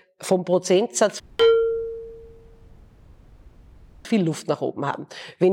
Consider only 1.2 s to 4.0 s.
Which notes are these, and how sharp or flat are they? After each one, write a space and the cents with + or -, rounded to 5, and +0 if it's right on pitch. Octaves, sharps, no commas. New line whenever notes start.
A#4 -35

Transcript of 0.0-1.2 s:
vom Prozentsatz